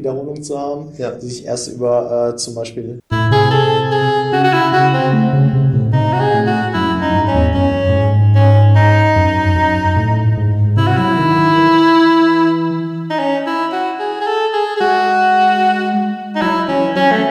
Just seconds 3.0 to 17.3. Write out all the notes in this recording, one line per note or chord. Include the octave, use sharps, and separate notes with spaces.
A2 E4
C3 G#4
A4
G#4
C#3 F#4
F#4
E4
C#3 F#4
C4
A3
C#3
C3
A2
C3 D#4
F#4
G#4
A2
F#4
F#2 E4
F#2
D#4
G#2
C#4
E2
F#2 C#4
A2
G#2
C#4
D#4
F#2
F#2
A2
G#2
C3 E4
F#4
F#3 E4
D#3
D#3
E3
D#4
C#4
E4
F#4
G#4
G#4
A4
G#4
G#4
G#3 F#4
D#4
F#3 E4
E3 C#4
F#3 C#4
A3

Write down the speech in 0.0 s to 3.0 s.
Wiederholungen zu haben, ja. die sich erst über äh, zum Beispiel